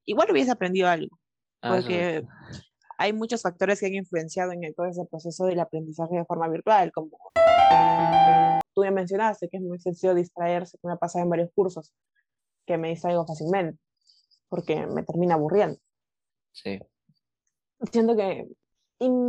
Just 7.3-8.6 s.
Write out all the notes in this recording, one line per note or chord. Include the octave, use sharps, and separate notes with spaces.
E5
F5
G5
E3 A5
E3
G5
E3